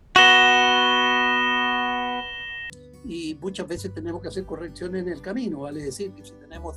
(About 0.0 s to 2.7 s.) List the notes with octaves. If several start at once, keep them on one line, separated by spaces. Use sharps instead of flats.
B3 F#4 A#6 E7 G7